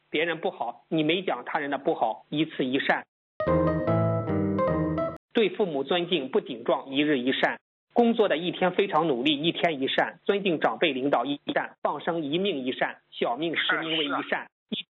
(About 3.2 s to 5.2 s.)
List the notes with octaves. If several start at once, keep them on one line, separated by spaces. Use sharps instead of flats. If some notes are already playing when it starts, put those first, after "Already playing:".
D#5
E2 D#3 C5
D#5
A2 E3 E5
G2 D#3
C5
E2 D#3 D#5
E5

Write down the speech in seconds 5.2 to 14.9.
对父母尊敬不顶撞，一日一善；工作的一天非常努力，一天一善；尊敬长辈领导一善；放生一命一善；小命十命为一善。